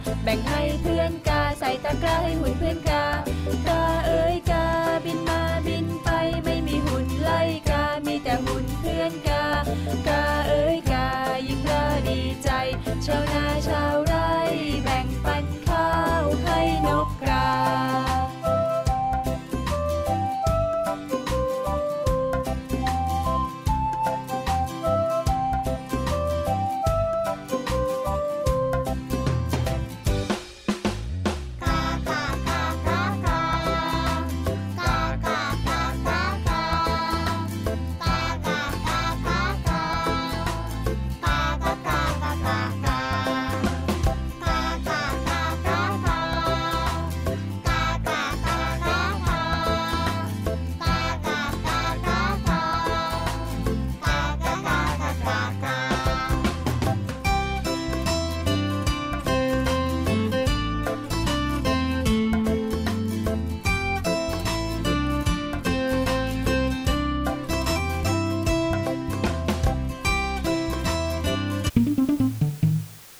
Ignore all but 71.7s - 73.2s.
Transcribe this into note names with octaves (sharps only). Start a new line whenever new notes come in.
A2 A#3
D4
C4
D4
A2 C4
D3
A2 D#3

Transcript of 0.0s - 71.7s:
แบ่งให้เพื่อนกาใส่ตะกร้าให้หุ่นเพื่อนกากาเอ้ยกาบินมาบินไปไม่มีหุ่นไล่กา มีแต่หุ่นเพื่อนกากาเอ้ยกายิ่งกาดีใจชาวนาชาวไร่แบ่งปันข้าวให้นกกา